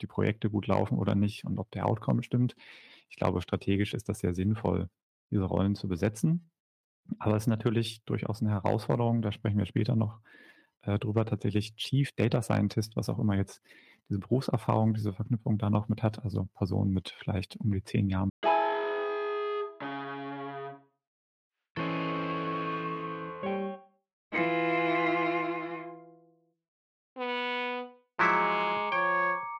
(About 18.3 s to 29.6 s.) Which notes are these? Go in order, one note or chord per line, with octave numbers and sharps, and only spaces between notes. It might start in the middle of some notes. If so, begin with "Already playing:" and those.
E4 G#4 G#5 A5 B5
C#3
E3 C#4 A4 C5 D#5 C#6
G3 C#5 G5
E3 F4
B3
F3 F#3 G#3 E4 A#5 D6 C#7
F3 C#5 G5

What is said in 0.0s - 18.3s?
die Projekte gut laufen oder nicht und ob der Outcome stimmt. Ich glaube, strategisch ist das sehr sinnvoll, diese Rollen zu besetzen. Aber es ist natürlich durchaus eine Herausforderung, da sprechen wir später noch äh, drüber, tatsächlich Chief Data Scientist, was auch immer jetzt diese Berufserfahrung, diese Verknüpfung da noch mit hat, also Personen mit vielleicht um die zehn Jahren